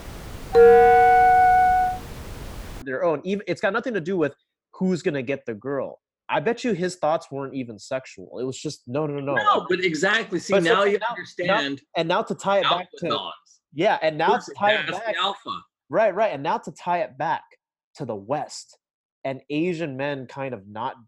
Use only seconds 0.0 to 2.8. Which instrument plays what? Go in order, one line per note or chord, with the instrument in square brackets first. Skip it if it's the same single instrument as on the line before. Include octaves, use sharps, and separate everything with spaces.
[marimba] A#4 [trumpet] F#5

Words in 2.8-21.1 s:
their own. Even it's got nothing to do with who's gonna get the girl. I bet you his thoughts weren't even sexual. It was just no, no, no. No, but exactly. See, But so now you now- understand And now to tie it back to dogs. yeah, and now to tie it back alpha. Right, right. And now to tie it back to the West and Asian men kind of not